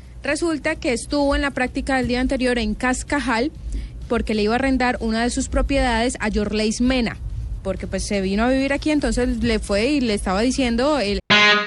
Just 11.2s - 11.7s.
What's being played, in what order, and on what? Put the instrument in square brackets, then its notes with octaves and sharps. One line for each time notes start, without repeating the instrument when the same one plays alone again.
[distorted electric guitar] G#3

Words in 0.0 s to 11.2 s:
Resulta que estuvo en la práctica del día anterior en Cascajal porque le iba a arrendar una de sus propiedades a Yorleis Mena porque pues se vino a vivir aquí, entonces le fue y le estaba diciendo el,